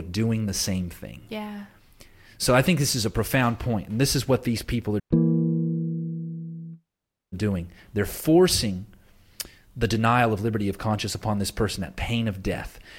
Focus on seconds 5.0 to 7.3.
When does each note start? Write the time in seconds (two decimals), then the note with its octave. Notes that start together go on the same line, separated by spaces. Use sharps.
5.12 E3 A#3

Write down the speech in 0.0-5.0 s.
of doing the same thing? Yeah. So I think this is a profound point, and this is what these people are